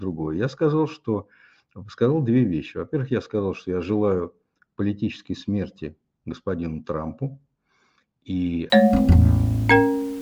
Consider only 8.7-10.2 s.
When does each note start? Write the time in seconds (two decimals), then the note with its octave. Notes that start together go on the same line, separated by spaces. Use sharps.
8.72 G#3 A3 C#5
8.93 E3 C4
9.09 A1 E2
9.69 C#4 A#4 G5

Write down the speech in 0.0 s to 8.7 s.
другое. Я сказал, что сказал две вещи. Во-первых, я сказал, что я желаю политической смерти господину Трампу и